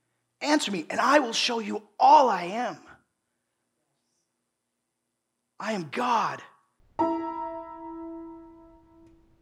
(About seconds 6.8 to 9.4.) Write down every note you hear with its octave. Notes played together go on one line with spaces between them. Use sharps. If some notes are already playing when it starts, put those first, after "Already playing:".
E4 A#5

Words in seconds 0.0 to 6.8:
answer me, and I will show you all I am. I am God,